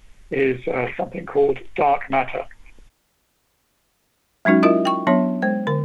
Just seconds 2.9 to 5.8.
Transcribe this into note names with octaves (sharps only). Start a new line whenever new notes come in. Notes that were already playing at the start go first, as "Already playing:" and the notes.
F#3 G#3 C#4 D#4 F#4
E4 F4 A#4 D#5 E5
G5 C#6
F#3 B3 D4 C#5
G#3 C5
D3 A#4